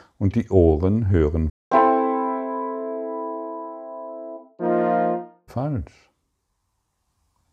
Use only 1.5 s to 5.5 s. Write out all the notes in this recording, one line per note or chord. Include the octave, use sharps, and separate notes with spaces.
C4 E4 A4
F3 A#3 D#4 F4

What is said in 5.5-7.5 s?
falsch.